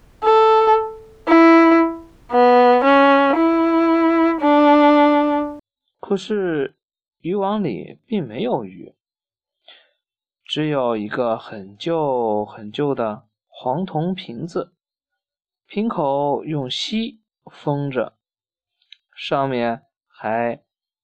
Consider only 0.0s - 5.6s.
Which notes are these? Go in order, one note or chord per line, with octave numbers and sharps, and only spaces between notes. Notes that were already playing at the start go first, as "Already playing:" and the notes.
A4
E4
B3
C#4
E4
D4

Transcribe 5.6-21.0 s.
可是渔网里并没有鱼，只有一个很旧很旧的黄铜瓶子，瓶口用锡封着，上面还